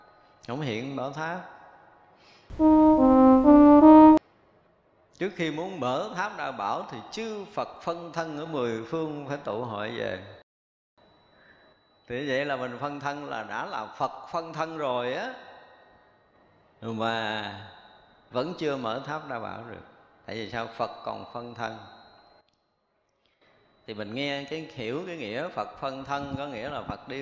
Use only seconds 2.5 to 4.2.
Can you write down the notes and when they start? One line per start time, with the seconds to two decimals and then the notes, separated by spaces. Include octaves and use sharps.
2.60 D#4
2.99 C4
3.44 D4
3.82 D#4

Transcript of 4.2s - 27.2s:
Trước khi muốn mở tháp đa bảo thì chư phật phân thân ở mười phương phải tụ hội về. Thì vậy là mình phân thân là đã là phật phân thân rồi á. Mà vẫn chưa mở tháp đa bảo được. Tại vì sao? Phật còn phân thân thì mình nghe cái hiểu cái nghĩa Phật phân thân, có nghĩa là Phật đi